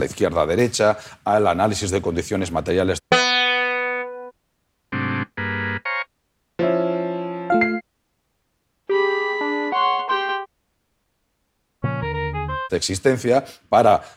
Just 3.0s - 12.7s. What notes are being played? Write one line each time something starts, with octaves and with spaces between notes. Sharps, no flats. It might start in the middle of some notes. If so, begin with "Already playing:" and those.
B3
G#2 C3 F#3 A3 C4 D4
G2 A#3 G#4 B4
C5 C#5 F5 G#5 A#5 C#6
F3 C#4 E4
A3 F4 F5
C7
G4 G#4 B5
D4
C#5 F#5 C6
G4 G5 C6
A#2 C#3 F3 C#4
D#2 D3 A#4
A#4
G#4
C5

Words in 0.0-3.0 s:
la izquierda-derecha, al análisis de condiciones materiales